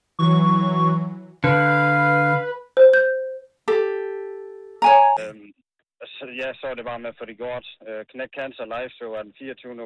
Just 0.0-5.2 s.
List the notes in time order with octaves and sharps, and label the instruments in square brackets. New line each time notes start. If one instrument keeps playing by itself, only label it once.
[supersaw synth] E3 F#3 [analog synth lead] C#6
[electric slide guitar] D3 [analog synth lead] B4 [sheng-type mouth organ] F5
[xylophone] C5
G6
[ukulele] G4 A4
C#5 G#5 A#5